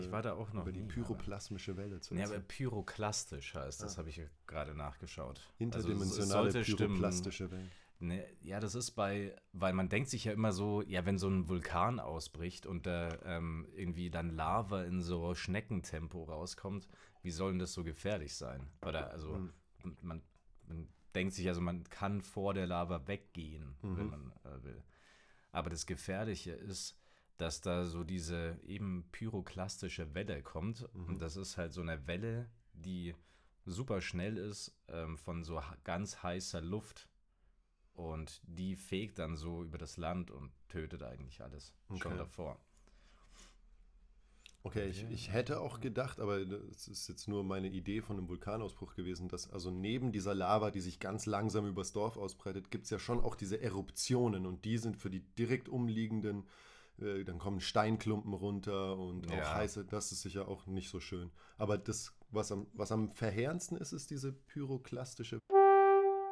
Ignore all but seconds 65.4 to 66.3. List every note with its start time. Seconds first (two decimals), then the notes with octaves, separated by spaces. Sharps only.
65.53 G4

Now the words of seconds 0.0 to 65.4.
ich war da auch noch über die pyroplasmische Welle zu Ja, aber pyroklastisch heißt, das ah. habe ich gerade nachgeschaut. Interdimensionale also, pyroplastische Welle. Ne, ja, das ist bei, weil man denkt sich ja immer so, ja, wenn so ein Vulkan ausbricht und da ähm, irgendwie dann Lava in so Schneckentempo rauskommt, wie soll denn das so gefährlich sein? Oder also mhm. man, man denkt sich also, man kann vor der Lava weggehen, mhm. wenn man äh, will. Aber das Gefährliche ist, dass da so diese eben pyroklastische Welle kommt. Mhm. Und das ist halt so eine Welle, die super schnell ist ähm, von so ganz heißer Luft und die fegt dann so über das Land und tötet eigentlich alles okay. schon davor. Okay, ich, ich hätte auch gedacht, aber das ist jetzt nur meine Idee von einem Vulkanausbruch gewesen, dass also neben dieser Lava, die sich ganz langsam übers Dorf ausbreitet, gibt es ja schon auch diese Eruptionen und die sind für die direkt umliegenden äh, dann kommen Steinklumpen runter und ja. auch heiße, das ist sicher auch nicht so schön. Aber das, was am, was am verheerendsten ist, ist diese pyroklastische